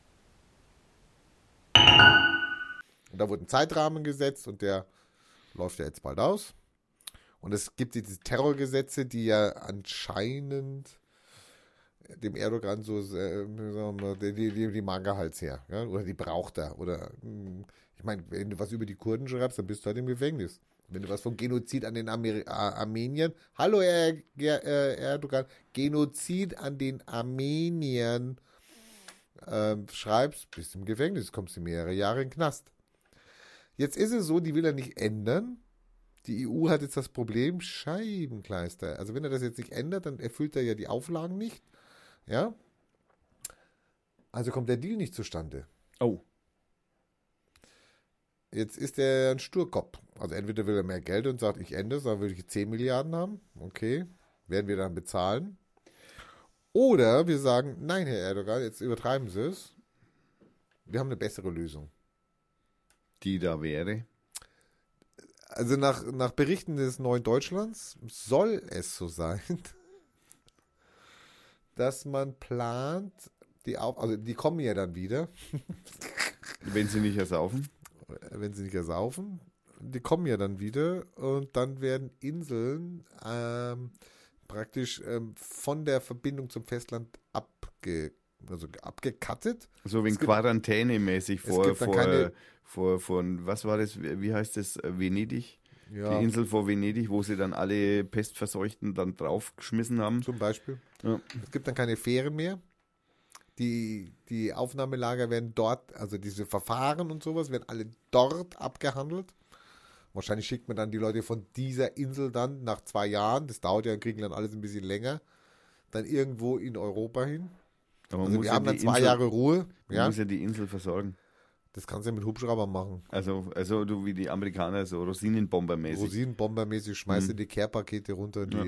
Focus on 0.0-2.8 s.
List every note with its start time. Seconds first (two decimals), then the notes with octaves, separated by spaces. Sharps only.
1.75 F#7
1.87 F7
1.99 F#6